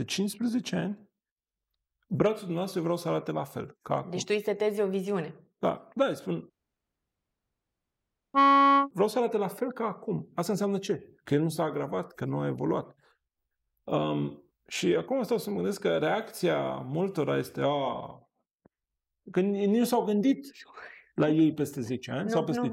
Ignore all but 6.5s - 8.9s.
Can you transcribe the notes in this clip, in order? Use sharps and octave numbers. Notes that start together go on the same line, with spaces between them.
C#4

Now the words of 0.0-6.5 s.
15 ani, brațul dumneavoastră vreau să arate la fel ca acum. Deci tu îi setezi o viziune. Da, da, îi spun,